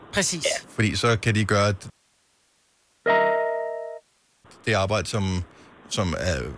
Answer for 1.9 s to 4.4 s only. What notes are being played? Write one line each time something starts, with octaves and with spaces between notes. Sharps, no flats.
A#4 D#5 E5 A#5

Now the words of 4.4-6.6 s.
det arbejde, som, som er,